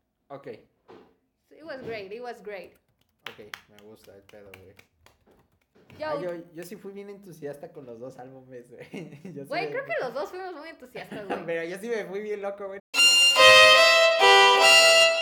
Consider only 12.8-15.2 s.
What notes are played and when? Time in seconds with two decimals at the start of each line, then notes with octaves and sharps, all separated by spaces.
12.95 F6
13.36 C5 D#5
13.76 E5
14.20 G4 B4
14.59 E5 F6